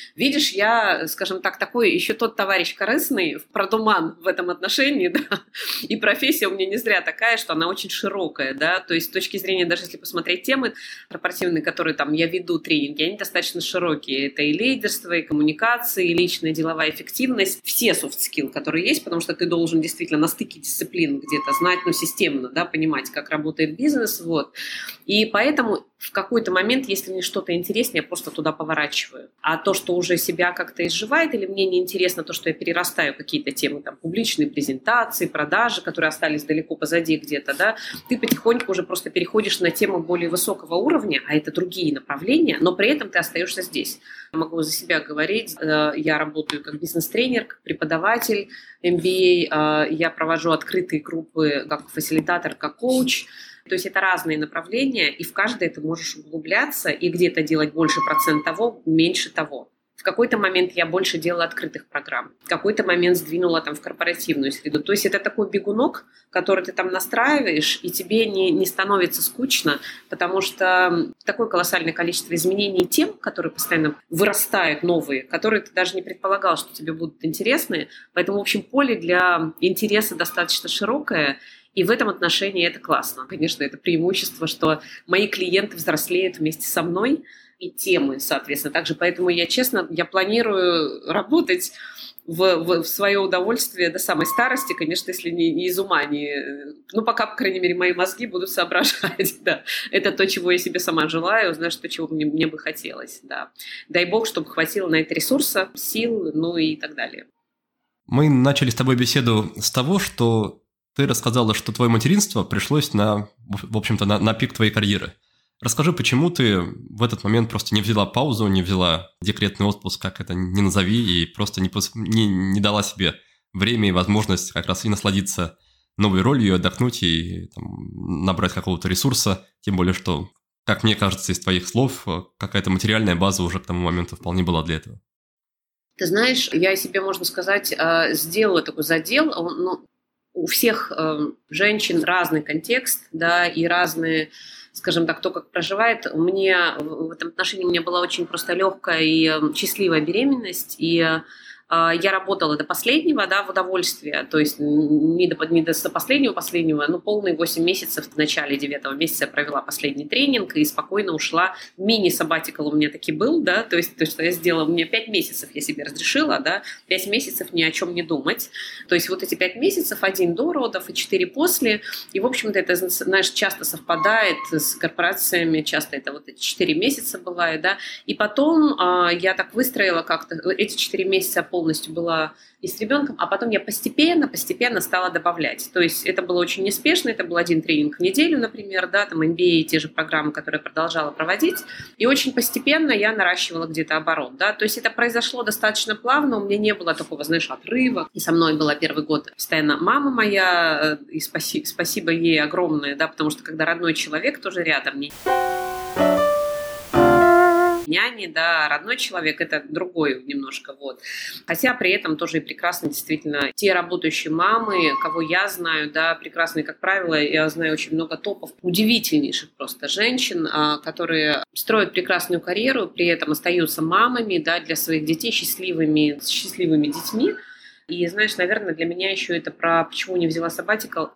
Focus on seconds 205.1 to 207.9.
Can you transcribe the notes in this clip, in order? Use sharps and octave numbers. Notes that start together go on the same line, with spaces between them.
F#4 C5 G5
F#3 D4 E5
D5
D2 C3 D4 F4
E5